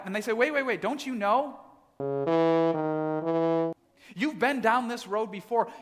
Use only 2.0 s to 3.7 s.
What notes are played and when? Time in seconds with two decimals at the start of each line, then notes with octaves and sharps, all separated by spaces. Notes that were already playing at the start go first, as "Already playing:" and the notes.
Already playing: C#3
2.26 E3
2.74 D#3
3.22 E3